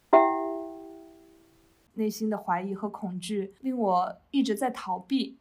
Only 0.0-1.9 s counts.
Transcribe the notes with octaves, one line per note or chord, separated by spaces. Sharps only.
E4 G4 E5 F#5 G5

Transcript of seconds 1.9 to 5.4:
内心的怀疑和恐惧令我一直在逃避。